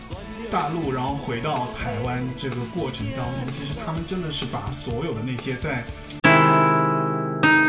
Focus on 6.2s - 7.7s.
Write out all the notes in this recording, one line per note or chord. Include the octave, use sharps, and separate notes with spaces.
C3 D#3 G#3 E4
D#4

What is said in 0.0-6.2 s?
大陆然后回到台湾这个过程当中，其实他们真的是把所有的那些在